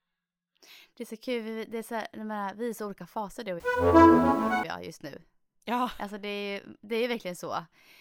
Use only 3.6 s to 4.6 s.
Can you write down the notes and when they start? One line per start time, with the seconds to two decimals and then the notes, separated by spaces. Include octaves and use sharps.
3.65 B4
3.78 F2
3.94 E4
4.08 E2
4.22 C#4
4.37 A3
4.50 F#5